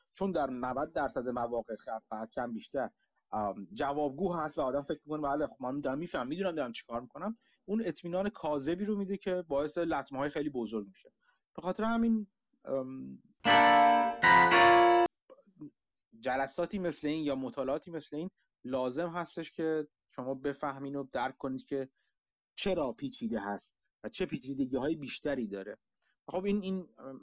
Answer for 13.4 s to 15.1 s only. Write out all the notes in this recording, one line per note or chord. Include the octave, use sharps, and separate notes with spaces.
A#3 D4 E4 G4 A4
F2 F3 F#5 A#5 B5
E4 F4 A#4 C#5 D5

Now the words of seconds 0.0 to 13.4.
چون در 90 درصد مواقع کم بیشتر جوابگو هست و آدم فکر می‌کنه بله خب من دارم میفهم می‌دونم دارم چیکار می‌کنم. اون اطمینان کاذبی رو میده که باعث لطمه های خیلی بزرگ میشه. به خاطر همین